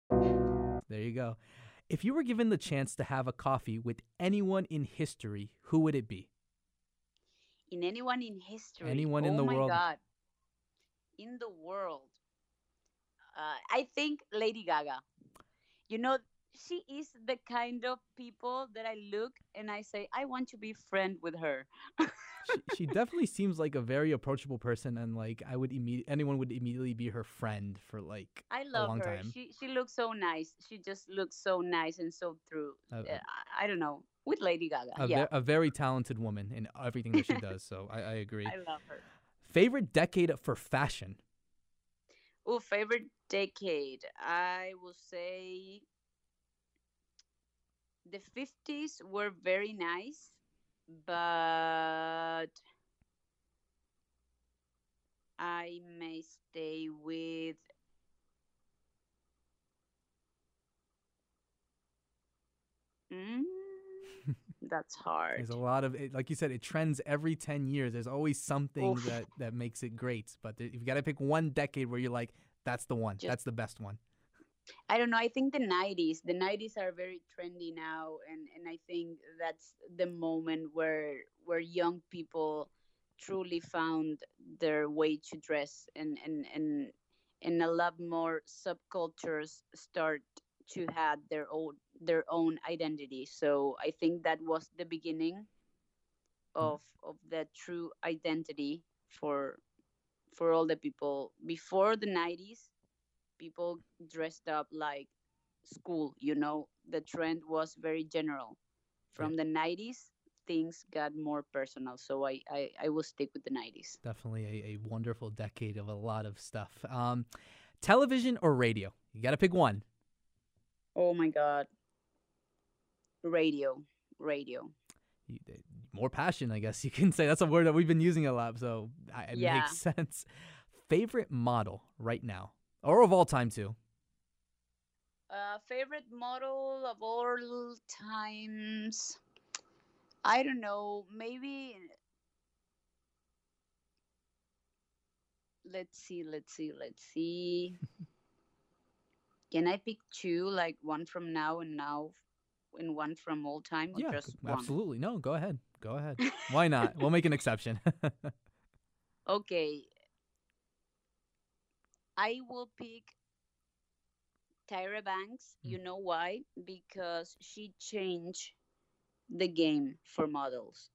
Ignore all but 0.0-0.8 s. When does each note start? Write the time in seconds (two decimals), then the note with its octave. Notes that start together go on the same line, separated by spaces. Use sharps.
0.10 C2 B2 B3 F4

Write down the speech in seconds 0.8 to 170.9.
There you go. If you were given the chance to have a coffee with anyone in history, who would it be? In anyone in history. Anyone in the world. oh my world. God. In the world. Uh, I think Lady Gaga. You know, she is the kind of people that I look and I say, I want to be friend with her. she, she definitely seems like a very approachable person, and like I would immediately anyone would immediately be her friend for like I a love long her. time. She she looks so nice. She just looks so nice and so true. A- Uh, I, I don't know. With Lady Gaga. a, yeah. ve- a very talented woman in everything that she does. So I, I agree. I love her. Favorite decade for fashion? Oh, favorite decade. I will say the 50s were very nice, but I may stay with Mm, that's hard. There's a lot of, it, like you said, it trends every 10 years. There's always something Oof. that, that makes it great. But there- you've got to pick one decade where you're like, that's the one. Just- that's the best one. I don't know. I think the 90s, the 90s are very trendy now, and and I think that's the moment where where young people truly found their way to dress, and and and and a lot more subcultures start to have their own their own identity. So I think that was the beginning mm. of of the true identity for for all the people before the 90s people dressed up like school you know the trend was very general from the 90s things got more personal so i i, I will stick with the 90s Definitely a, a wonderful decade of a lot of stuff. Um, television or radio? You got to pick one. oh my god radio radio You, uh, more passion, I guess you can say. That's a word that we've been using a lot, so it Yeah. makes sense. Favorite model right now, or of all time too? uh favorite model of all times i don't know maybe let's see let's see let's see can i pick two like one from now and now and one from all time or yeah, just one absolutely. No, go ahead. Go ahead. Why not? we'll make an exception. okay i will pick Tyra Banks. Mm. You know why? Because she changed the game for models.